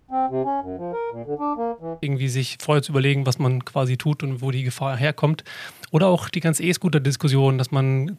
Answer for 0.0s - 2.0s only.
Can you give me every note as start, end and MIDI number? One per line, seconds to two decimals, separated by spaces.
0.11 0.26 60
0.30 0.42 48
0.45 0.60 61
0.61 0.76 42
0.77 0.92 53
0.92 1.10 70
1.11 1.22 46
1.26 1.34 50
1.39 1.53 62
1.57 1.71 58
1.80 1.93 52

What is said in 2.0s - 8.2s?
irgendwie sich vorher zu überlegen, was man quasi tut und wo die Gefahr herkommt. Oder auch die ganze E-Scooter-Diskussion, dass man